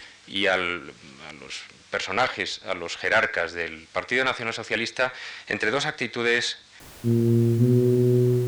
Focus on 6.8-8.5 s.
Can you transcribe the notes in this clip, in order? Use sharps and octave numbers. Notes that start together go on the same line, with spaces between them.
A#2
B2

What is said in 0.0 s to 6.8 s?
y a los personajes, a los jerarcas del Partido Nacional Socialista, entre dos actitudes